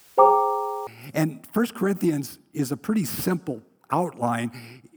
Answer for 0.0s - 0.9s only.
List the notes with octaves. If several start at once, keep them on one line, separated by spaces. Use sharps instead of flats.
G#4 C5 G5 A#5 D6